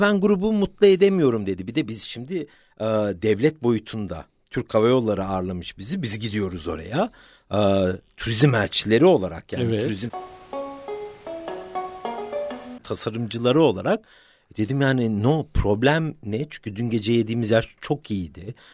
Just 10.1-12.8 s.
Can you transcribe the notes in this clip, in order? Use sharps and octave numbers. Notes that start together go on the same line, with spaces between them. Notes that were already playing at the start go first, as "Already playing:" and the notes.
F#4
C#4
G#4
E4
F#3
F#4
A#3
G#4
D5
B3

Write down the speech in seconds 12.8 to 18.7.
tasarımcıları olarak Dedim yani no problem ne? Çünkü dün gece yediğimiz yer çok iyiydi